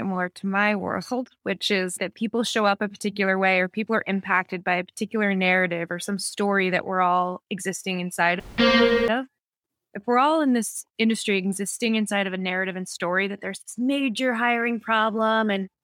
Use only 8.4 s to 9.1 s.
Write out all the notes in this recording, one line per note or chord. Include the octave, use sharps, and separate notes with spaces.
A#3 C5
A#4